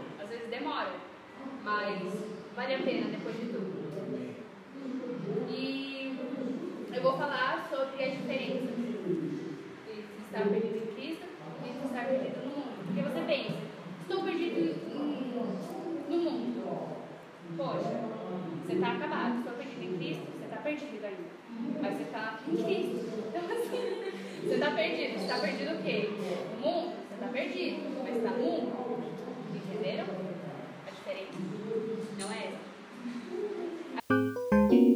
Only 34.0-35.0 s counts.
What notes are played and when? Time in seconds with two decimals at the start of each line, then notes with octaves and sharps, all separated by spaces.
34.10 A2 C4 G#4 D6 F#6 G6
34.36 B4
34.52 D2 G#3 C5 A5 C6 G6
34.69 A#3 B3 C#4 F4 F#4 A#4